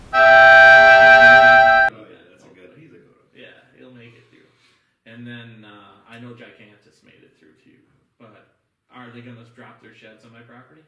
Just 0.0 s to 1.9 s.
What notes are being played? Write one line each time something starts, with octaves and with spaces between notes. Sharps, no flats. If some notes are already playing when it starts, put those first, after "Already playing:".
E5 G5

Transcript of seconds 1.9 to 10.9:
Oh, yeah, that's a good, he's a good. Yeah, he'll make it through. And then uh, I know Gigantus made it through too. But are they going to drop their sheds on my property?